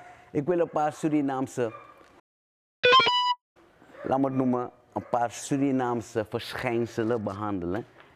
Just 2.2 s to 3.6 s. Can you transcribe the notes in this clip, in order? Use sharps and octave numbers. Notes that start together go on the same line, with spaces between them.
B4
C6
A#4
B5